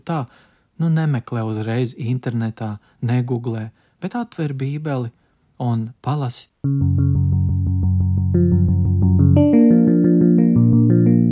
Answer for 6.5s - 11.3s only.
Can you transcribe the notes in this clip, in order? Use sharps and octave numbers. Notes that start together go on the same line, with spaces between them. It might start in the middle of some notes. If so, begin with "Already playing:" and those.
C#3
F#2
C#3
F#2
F#2
F#2
F#2
F#2
F#2
F#2
F3
F#2
F#2
F#2
F#2
C#3
D4
A#3
F3
F3
F3
F3
A#3
A#2
A#2
F3
A#3